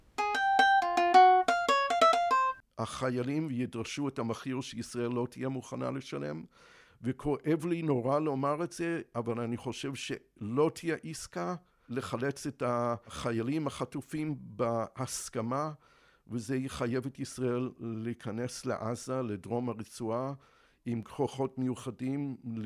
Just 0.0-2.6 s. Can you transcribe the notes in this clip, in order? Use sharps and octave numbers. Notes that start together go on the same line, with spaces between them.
G#4
G5
G5
F4
F4
F#4
F5
C#5
F5
E5
F5
C5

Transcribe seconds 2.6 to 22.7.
החיילים וידרשו את המחיר שישראל לא תהיה מוכנה לשלם. וכואב לי נורא לומר את זה, אבל אני חושב שלא תהיה עסקה לחלץ את החיילים החטופים בהסכמה. וזה יחייב את ישראל להיכנס לעזה, לדרום הרצועה, עם כוחות מיוחדים,